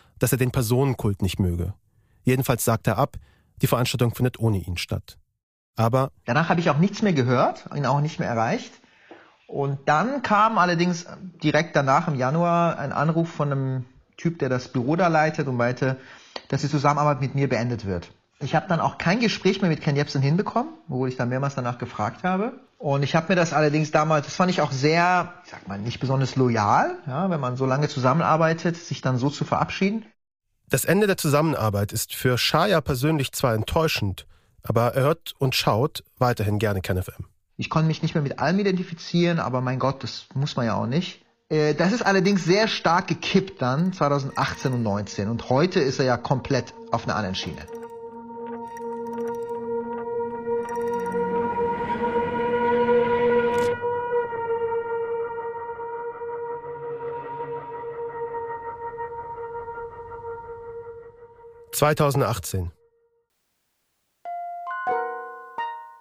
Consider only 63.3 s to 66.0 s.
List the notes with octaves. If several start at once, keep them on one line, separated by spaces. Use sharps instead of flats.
F5
C6 F#6
A#4 B4 F#5
A#5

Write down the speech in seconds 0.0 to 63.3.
dass er den Personenkult nicht möge. Jedenfalls sagt er ab, die Veranstaltung findet ohne ihn statt. Aber danach habe ich auch nichts mehr gehört, ihn auch nicht mehr erreicht. Und dann kam allerdings direkt danach im Januar ein Anruf von einem Typ, der das Büro da leitet und meinte, dass die Zusammenarbeit mit mir beendet wird. Ich habe dann auch kein Gespräch mehr mit Ken Jebsen hinbekommen, obwohl ich dann mehrmals danach gefragt habe. Und ich habe mir das allerdings damals, das fand ich auch sehr, ich sag mal, nicht besonders loyal, ja, wenn man so lange zusammenarbeitet, sich dann so zu verabschieden. Das Ende der Zusammenarbeit ist für Shaya persönlich zwar enttäuschend, aber er hört und schaut weiterhin gerne KenFM. Ich konnte mich nicht mehr mit allem identifizieren, aber mein Gott, das muss man ja auch nicht. Äh, das ist allerdings sehr stark gekippt dann, 2018 und 2019. Und heute ist er ja komplett auf einer anderen Schiene. »2018.